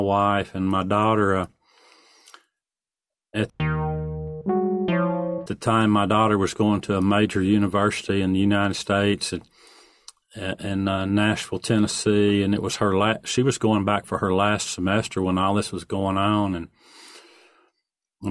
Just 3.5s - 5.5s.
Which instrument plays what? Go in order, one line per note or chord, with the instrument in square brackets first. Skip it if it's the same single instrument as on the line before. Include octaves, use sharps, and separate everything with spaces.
[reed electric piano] D#2 [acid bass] D#3
[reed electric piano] G3 G#3 F#4
[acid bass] F3 [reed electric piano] E4 C#5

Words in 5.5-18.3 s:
the time, my daughter was going to a major university in the United States and in uh, Nashville, Tennessee, and it was her last. She was going back for her last semester when all this was going on, and I